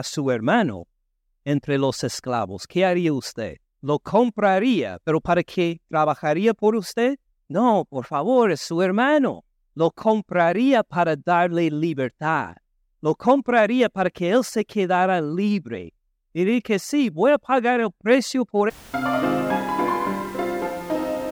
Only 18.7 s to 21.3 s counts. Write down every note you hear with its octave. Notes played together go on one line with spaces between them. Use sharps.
C3 F5
D5
D#5
D#3 G#3 C4 F4
G3 G#5
B5
B3 D4 F4
C6
G3
C4 F4
F3
C4 D#4